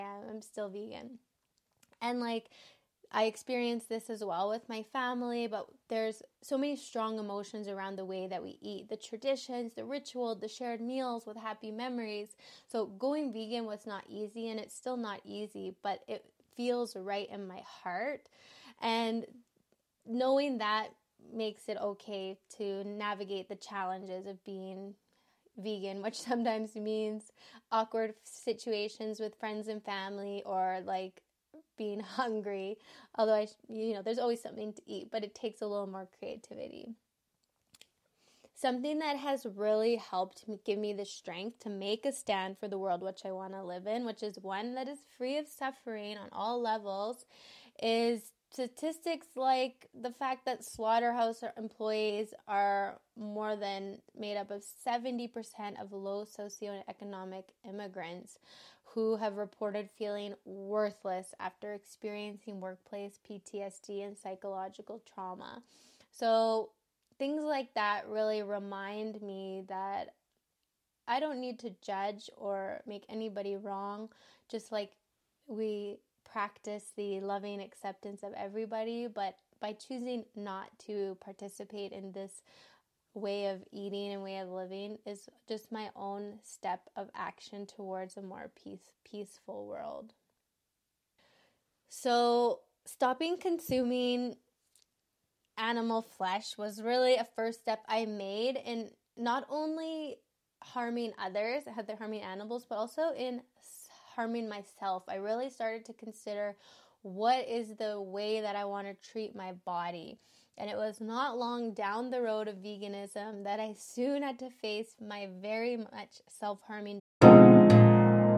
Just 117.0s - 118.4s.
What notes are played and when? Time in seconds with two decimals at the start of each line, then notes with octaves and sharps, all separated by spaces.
117.21 B2 D3 F3 G#3 C4 D#4
117.70 A#2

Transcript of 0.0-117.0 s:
am, I'm still vegan. And like, I experienced this as well with my family, but there's so many strong emotions around the way that we eat the traditions, the ritual, the shared meals with happy memories. So, going vegan was not easy, and it's still not easy, but it feels right in my heart. And knowing that makes it okay to navigate the challenges of being vegan, which sometimes means awkward situations with friends and family or like being hungry. Although I, you know, there's always something to eat, but it takes a little more creativity. Something that has really helped give me the strength to make a stand for the world which I want to live in, which is one that is free of suffering on all levels, is statistics like the fact that slaughterhouse employees are more than made up of 70% of low socioeconomic immigrants who have reported feeling worthless after experiencing workplace PTSD and psychological trauma. So, things like that really remind me that I don't need to judge or make anybody wrong, just like we practice the loving acceptance of everybody, but by choosing not to participate in this way of eating and way of living is just my own step of action towards a more peace, peaceful world. So, stopping consuming animal flesh was really a first step I made in not only harming others, harming animals, but also in harming myself, I really started to consider what is the way that I want to treat my body. And it was not long down the road of veganism that I soon had to face my very much self harming